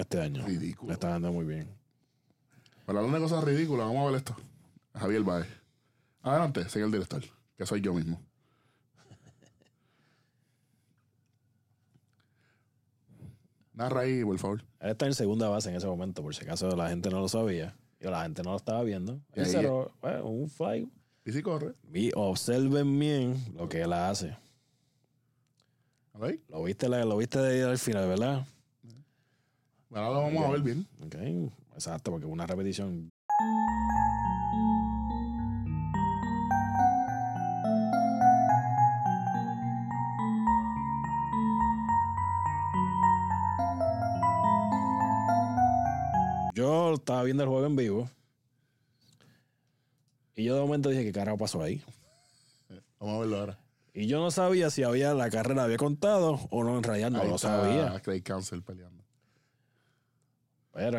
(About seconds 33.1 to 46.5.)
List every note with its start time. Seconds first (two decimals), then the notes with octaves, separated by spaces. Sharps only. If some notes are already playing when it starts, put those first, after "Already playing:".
33.30 G#5
33.39 A3 A5
33.67 C2 A#5
33.89 G#5
33.96 A#2 A5
34.25 F#3
34.53 A3
34.81 C2
35.10 A#3
35.38 G2
35.66 D#3
35.94 G3 A#5
36.23 A#3 A#5
36.51 G2 G5
36.75 G5
36.79 C4 F#5
37.08 A#2 G5
37.35 F3 F#5
37.64 A3 E5
37.93 C4 F5
38.21 A#2 F#5
38.49 B2 G#5
38.77 B2 G#5
39.06 F#3 G5
39.27 G5
39.34 A#3 G#5
39.62 B2
39.91 B2 A#5
40.19 A3 B5
40.47 C#2 A#5
40.76 C#3
41.04 E3 A#5
41.32 A3 B5
41.60 C#2 A#5
41.89 F#2 A#5
42.17 F#2 B5
42.46 D3 A#5
42.74 F#3 B5
43.02 F#2 A#5
43.30 F#2 A5
43.59 C4 F5
43.80 E5
43.87 A2
44.02 F5
44.15 F3
44.23 B5
44.43 G#3 A#5
44.72 C4 A5
45.00 A2 A5
45.28 B3 F5
45.57 E2 F#5
45.85 C#3 G5
46.14 F#3 G#5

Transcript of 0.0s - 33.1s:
este año. Ridículo. Le está yendo muy bien. Pero hablando de cosas ridículas, vamos a ver esto. Javier Baez. Adelante, señor director, que soy yo mismo. Narra ahí, por favor. Él está en segunda base en ese momento, por si acaso la gente no lo sabía. Y la gente no lo estaba viendo. Y Él ahí- se lo- bueno, un fly. Y si corre. Y observen bien lo que él hace. A ver. Lo viste, lo viste de ahí al final, ¿verdad? Ahora lo vamos a ver bien. Ok, exacto, porque una repetición.